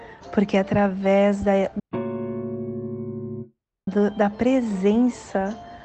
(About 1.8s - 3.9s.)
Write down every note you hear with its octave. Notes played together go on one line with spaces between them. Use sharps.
C#2 A2 A#3 F4 F#4 C#5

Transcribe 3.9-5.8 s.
da presença